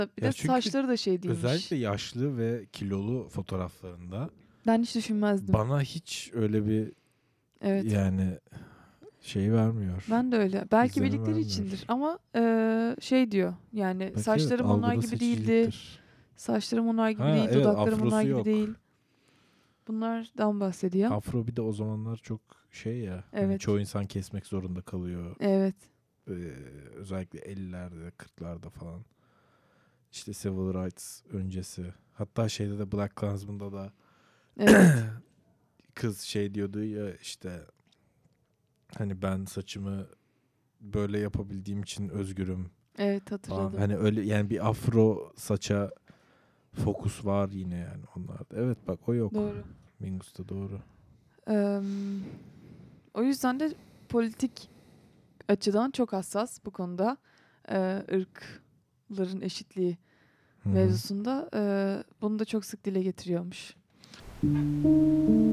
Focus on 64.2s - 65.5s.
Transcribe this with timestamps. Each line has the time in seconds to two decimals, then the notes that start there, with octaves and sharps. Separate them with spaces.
64.43 D3
64.84 D#4
65.27 A3